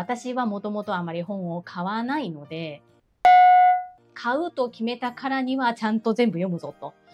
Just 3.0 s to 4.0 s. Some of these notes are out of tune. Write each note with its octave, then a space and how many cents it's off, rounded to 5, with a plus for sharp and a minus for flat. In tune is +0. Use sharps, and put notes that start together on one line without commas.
F#5 -30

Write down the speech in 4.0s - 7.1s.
買うと決めたからにはちゃんと全部読むぞと